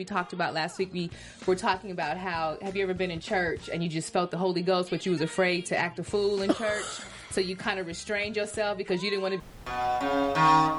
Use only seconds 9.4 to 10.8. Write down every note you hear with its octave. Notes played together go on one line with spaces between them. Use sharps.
B2
C#3
D#3